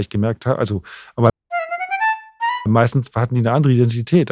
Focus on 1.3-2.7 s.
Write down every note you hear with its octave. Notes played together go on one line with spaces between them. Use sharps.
F5
E5
F5
F#5
G5
A5
A#5
B5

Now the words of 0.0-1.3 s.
ich gemerkt habe, also, aber